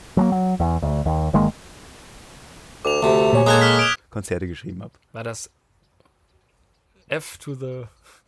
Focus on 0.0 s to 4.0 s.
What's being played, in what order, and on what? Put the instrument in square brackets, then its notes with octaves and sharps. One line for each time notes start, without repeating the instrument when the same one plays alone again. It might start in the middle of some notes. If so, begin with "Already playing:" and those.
[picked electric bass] F#3 G#3 A#3
F#3
E2
D2
D#2
G1 D#3 G#3 A#3
[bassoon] D2 [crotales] D6 F7
[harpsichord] D2 C3 [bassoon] A3
[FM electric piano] A#2 C#5 G#5
[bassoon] G#3 [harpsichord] A#3 A4 [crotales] D#6 F#6 G#6
[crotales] F6 B6
D#6 D7 F7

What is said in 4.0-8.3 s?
Konzerte geschrieben habe. War das F to the